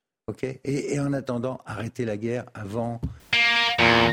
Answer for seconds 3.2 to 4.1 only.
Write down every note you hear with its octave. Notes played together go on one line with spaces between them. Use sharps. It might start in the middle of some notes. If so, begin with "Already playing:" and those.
A#3
E2 A#2